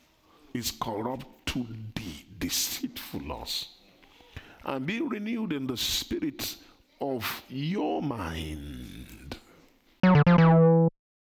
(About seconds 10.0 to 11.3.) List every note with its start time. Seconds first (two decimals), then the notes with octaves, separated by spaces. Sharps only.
10.03 F#3
10.15 D3
10.27 F3
10.38 E3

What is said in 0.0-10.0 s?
Is corrupt to the deceitful lust. And be renewed in the spirit of your mind.